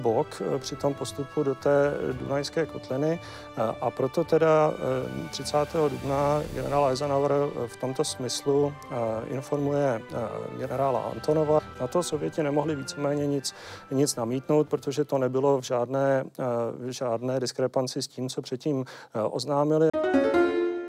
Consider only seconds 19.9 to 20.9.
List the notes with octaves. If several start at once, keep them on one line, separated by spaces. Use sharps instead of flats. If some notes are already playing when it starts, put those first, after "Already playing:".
D#4
F#4
C#4
A4
F4